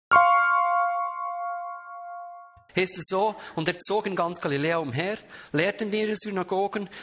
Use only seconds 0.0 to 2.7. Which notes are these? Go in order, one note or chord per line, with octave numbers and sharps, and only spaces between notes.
F5 C6 C#6 F6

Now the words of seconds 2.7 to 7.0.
Heißt es so, und er zog in ganz Galiläa umher, lehrte in ihren Synagogen,